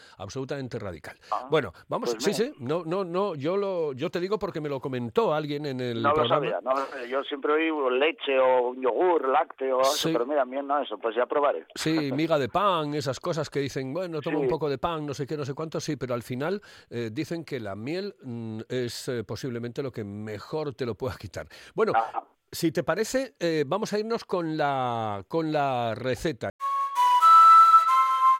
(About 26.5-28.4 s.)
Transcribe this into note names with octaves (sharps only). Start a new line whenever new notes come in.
C#6
B5
E6
C6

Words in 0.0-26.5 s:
absolutamente radical. Ah, bueno, vamos, pues sí, sí, no, no, no, yo lo, yo te digo porque me lo comentó alguien en el no programa. Lo sabía, no Yo siempre oí leche o yogur, lácteo, eso, pero mira, miel no eso, pues ya probaré. Sí, miga de pan, esas cosas que dicen, bueno, toma un poco de pan, no sé qué, no sé cuánto, sí, pero al final eh, dicen que la miel mm, es posiblemente lo que mejor te lo pueda quitar. Bueno, si te parece, eh, vamos a irnos con la, con la receta.